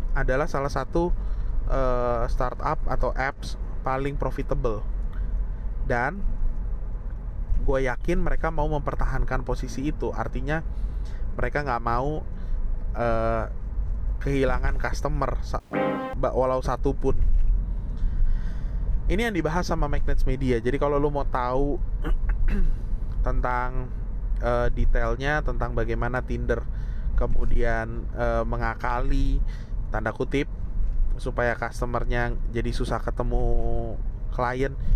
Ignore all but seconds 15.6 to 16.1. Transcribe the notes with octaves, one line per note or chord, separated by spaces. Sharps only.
G1 G2 D#3 G#3 C4